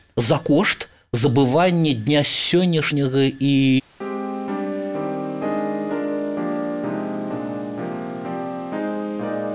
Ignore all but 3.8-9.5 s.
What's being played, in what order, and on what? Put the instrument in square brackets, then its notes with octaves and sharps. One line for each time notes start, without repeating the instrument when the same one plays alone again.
[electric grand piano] G#3 C4 G4
G3 D4 G4
D#3 G3 C4 G4
D#3 G#3 D4 G#4 D#5
G#3 D4 F4 A#4
F3 A#3 D4 G4
C3 F3 G#3 D#4
A#2 G#3 D4
C3 F3 A#3
F3 C4 G4 D5
G#3 D#4 G#4 C5
A#2 G#3 D#4 A#4 D5